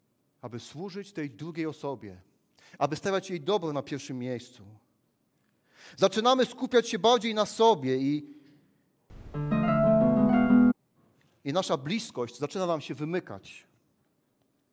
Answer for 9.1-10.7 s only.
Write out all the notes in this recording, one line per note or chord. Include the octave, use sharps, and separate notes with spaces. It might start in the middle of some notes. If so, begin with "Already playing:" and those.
D3
F3 A3 D#5
D3 E5 F5
F3 A3
B2
G#3 B3
B2 F5 F#5
G#3 B3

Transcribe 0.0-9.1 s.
aby służyć tej drugiej osobie, aby stawiać jej dobro na pierwszym miejscu. Zaczynamy skupiać się bardziej na sobie i